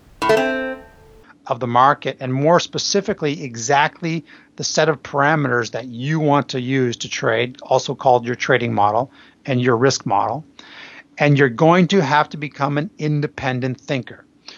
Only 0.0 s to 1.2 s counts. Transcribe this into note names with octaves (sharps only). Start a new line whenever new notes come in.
A2
A3
C4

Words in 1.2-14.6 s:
of the market and more specifically exactly the set of parameters that you want to use to trade also called your trading model and your risk model and you're going to have to become an independent thinker